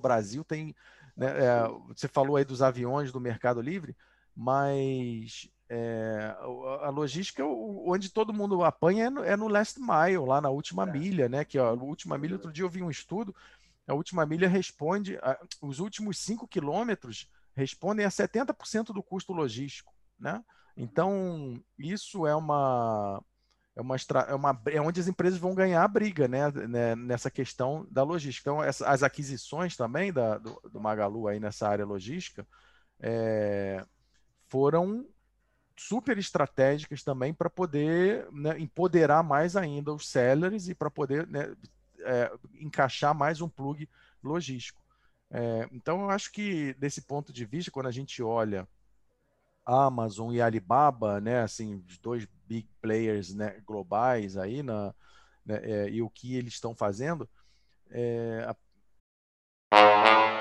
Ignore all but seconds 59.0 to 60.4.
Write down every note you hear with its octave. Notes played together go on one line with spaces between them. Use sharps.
G#2
A2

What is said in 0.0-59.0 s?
Brasil, tem. Né, é, você falou aí dos aviões do Mercado Livre, mas é, a logística, onde todo mundo apanha é no, é no last mile, lá na última é. milha, né? Que ó, a última milha, outro dia eu vi um estudo, a última milha responde, a, os últimos 5 quilômetros respondem a 70% do custo logístico, né? Então, isso é uma, é uma, é uma é onde as empresas vão ganhar a briga, né? né nessa questão da logística. Então, essa, as aquisições também da, do, do Magalu aí nessa área logística é, foram super estratégicas também para poder né, empoderar mais ainda os sellers e para poder né, é, encaixar mais um plug logístico. É, então, eu acho que, desse ponto de vista, quando a gente olha Amazon e Alibaba, né, assim, os dois big players né, globais aí, na, né, é, e o que eles estão fazendo, é,